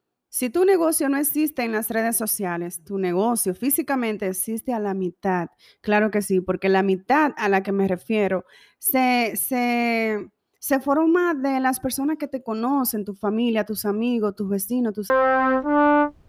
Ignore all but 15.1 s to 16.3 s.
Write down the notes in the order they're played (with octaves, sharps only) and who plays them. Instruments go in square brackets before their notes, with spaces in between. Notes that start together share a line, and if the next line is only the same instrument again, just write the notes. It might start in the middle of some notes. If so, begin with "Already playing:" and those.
Already playing: [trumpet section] C4
D4